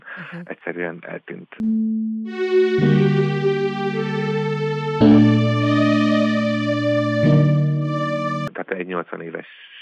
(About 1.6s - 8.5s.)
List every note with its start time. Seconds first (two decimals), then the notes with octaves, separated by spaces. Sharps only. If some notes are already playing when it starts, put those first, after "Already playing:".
Already playing: A3
2.23 F#4
2.78 D3 G3 A#3 G4
3.91 A4
5.00 A#2 A3 D4 D5
5.57 D#5
6.12 D5
7.23 D3 F#3 A#3 D#4
7.79 D5